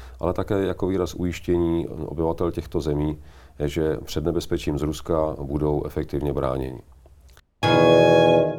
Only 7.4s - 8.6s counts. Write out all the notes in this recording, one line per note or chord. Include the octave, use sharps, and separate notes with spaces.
E2 B2 D#3 G#5